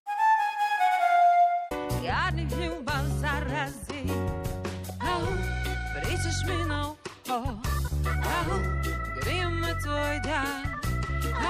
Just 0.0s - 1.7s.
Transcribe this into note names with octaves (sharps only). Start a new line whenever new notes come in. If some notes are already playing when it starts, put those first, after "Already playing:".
G#5
A5
G#5
G#5
F#5
F#5
F5